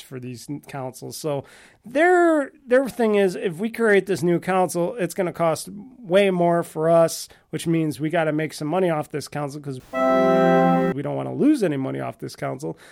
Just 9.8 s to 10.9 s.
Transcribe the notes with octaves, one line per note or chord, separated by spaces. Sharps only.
F3 G3 C4 E5